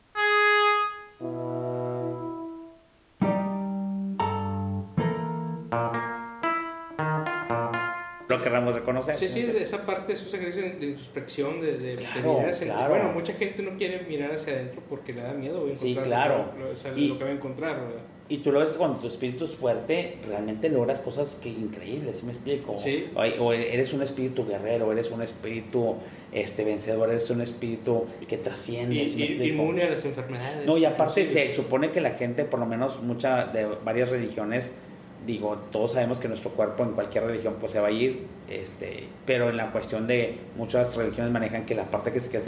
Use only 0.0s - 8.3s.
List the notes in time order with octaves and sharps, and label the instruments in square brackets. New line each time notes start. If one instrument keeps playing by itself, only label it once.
[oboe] G#4
[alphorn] B2 [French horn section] E4
[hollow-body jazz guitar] G3 D#4 G4 D5
G2 A4 A#5
E3 A#3 A4 A#4
[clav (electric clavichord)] A#2
A#3
E4
D#3
F4
A#2
F4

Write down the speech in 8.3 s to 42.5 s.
lo queramos reconocer. Sí, sí, esa parte, esos ejercicios de introspección, de, de, mirar hacia claro. Bueno, mucha gente no quiere mirar hacia adentro porque le da miedo encontrar Sí, lo- claro. lo, o sea, Y- lo que va a encontrar. ¿verdad? Y tú lo ves que cuando tu espíritu es fuerte, realmente logras cosas que increíbles, ¿sí me explico? Sí. O, o eres un espíritu guerrero, eres un espíritu este, vencedor, eres un espíritu que trasciende, Y, ¿sí y- inmune a las enfermedades. No, y aparte Sí. se supone que la gente, por lo menos mucha de varias religiones, digo, todos sabemos que nuestro cuerpo en cualquier religión pues se va a ir, este, pero en la cuestión de muchas religiones manejan que la parte que se queda es